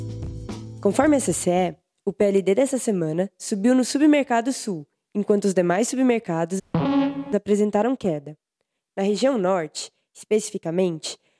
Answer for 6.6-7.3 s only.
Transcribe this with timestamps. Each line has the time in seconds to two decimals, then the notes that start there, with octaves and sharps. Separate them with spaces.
6.74 E3
6.80 C#3
6.85 C#4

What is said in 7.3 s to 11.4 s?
apresentaram queda. Na região norte, especificamente,